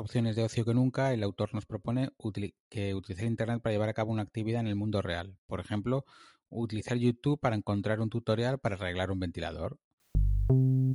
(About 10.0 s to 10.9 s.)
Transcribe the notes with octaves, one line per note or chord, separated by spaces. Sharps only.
G1
C3